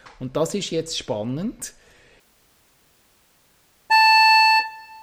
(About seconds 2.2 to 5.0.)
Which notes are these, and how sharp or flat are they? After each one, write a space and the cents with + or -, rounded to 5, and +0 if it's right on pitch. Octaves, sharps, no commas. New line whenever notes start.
A5 +5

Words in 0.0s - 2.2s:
und das ist jetzt spannend,